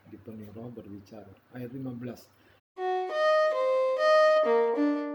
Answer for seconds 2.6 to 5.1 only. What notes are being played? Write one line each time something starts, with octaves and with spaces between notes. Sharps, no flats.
F#4
D#5
C5
D#5
A#3
D4